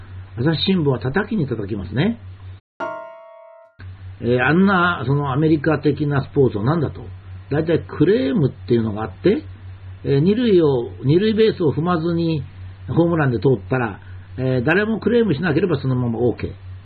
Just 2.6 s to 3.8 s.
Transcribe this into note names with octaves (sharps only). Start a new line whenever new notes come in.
D#5 E5 A#5 C6 C#6 F6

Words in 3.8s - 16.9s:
えー、あんな、そのアメリカ的なスポーツを何だと。大体クレームっていうのがあって、えー、二塁を、二塁ベースを踏まずにホームランで通ったら、えー、誰もクレームしなければそのまま OK。